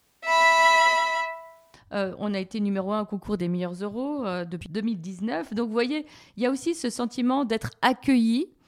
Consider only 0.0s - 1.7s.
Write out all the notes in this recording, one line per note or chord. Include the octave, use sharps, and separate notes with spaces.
E5 B5